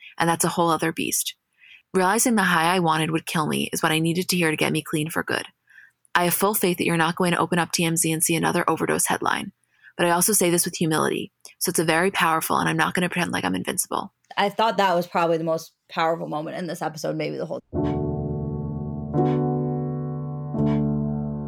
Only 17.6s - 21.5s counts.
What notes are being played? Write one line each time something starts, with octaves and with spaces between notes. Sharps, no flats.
E1 D2 D3 A3 F#4
D3 B3 F#4
D2 D3 A3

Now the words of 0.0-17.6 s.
And that's a whole other beast. Realizing the high I wanted would kill me is what I needed to hear to get me clean for good. I have full faith that you're not going to open up TMZ and see another overdose headline. But I also say this with humility. So it's a very powerful, and I'm not going to pretend like I'm invincible. I thought that was probably the most powerful moment in this episode, maybe the whole